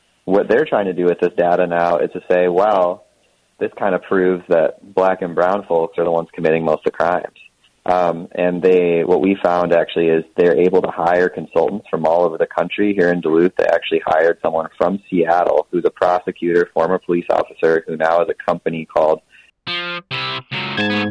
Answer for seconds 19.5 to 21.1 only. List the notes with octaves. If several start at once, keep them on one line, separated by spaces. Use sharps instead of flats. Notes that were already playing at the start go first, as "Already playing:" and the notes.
F3
C3 E4
C#2 F#3
G#2 C5 A5 G#6
A3 B3